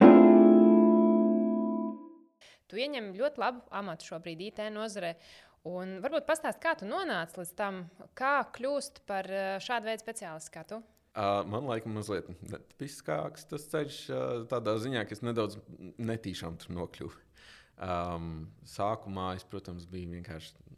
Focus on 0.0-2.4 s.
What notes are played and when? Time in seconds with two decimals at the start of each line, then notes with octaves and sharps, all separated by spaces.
0.01 A3 C4 D4 E4 F4 G#4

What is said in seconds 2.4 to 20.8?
Tu ieņem ļoti labu amatu šobrīd IT nozarē. Un varbūt pastāst, kā tu nonāci līdz tam, kā kļūst par eh, šādu veidu speciālistu kā tu. Man laikam mazliet piskāks tas ceļš, tādā ziņā, ka es nedaudz netīšām tur nokļuvu. Um, sākumā es, protams, biju vienkārši,